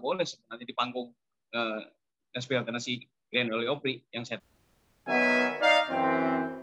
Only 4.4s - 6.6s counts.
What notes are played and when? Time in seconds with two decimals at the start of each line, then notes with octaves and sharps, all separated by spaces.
5.07 D#3 F#3 B3 E5 G#5
5.60 D#4 D5 F5
5.89 F#2 E3 C4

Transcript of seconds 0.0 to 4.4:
boleh sebenarnya di panggung uh, Nashville Tennessee Grand Ole Opry. Yang saya